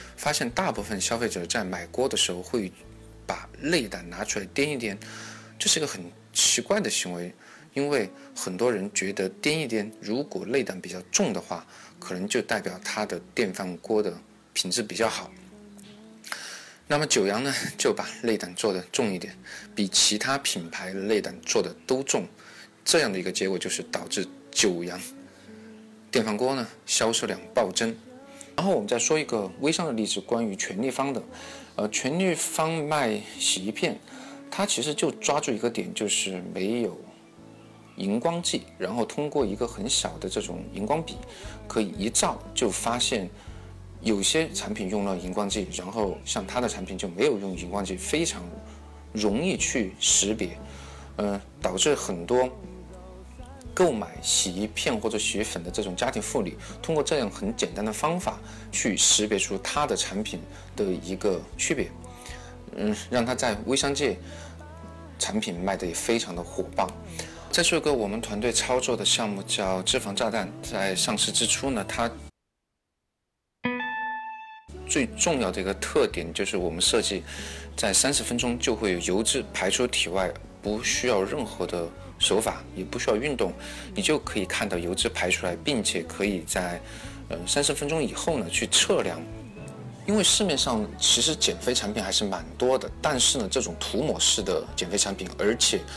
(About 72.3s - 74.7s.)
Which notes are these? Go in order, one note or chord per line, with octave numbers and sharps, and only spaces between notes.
B3
A5